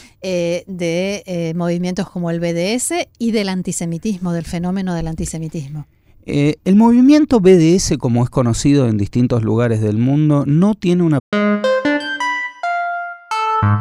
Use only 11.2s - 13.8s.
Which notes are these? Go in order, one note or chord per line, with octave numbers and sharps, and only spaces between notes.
G#3
C5
D4
G6
B5
F5
A4
G#2